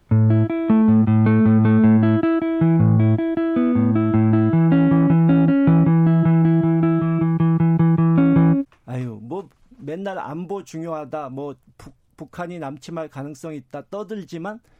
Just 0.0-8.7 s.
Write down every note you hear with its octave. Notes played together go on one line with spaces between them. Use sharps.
A2
E4
E4
A3
A2
A2
A3
A2
A3
A2
E4
E4
E4
E3
A2
E4
E4
E4
B3
A2
E4
A2
E4
E3
C#4
E3
E3
C#4
C#4
E3
E3
E4
E3
E4
E3
E4
E3
E3
E3
E3
E3
E3
C#4
E3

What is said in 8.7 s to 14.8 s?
아유, 뭐 맨날 안보 중요하다, 뭐 북, 북한이 남침할 가능성이 있다 떠들지만